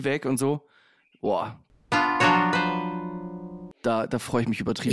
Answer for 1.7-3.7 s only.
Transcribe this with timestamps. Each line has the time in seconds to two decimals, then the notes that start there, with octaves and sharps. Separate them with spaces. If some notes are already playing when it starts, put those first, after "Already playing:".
1.92 B3 D4 F4
2.20 F3 F#3 D4 F4 F#4 C#5
2.53 B4 C5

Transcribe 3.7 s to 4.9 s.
da, da freue ich mich übertrieben.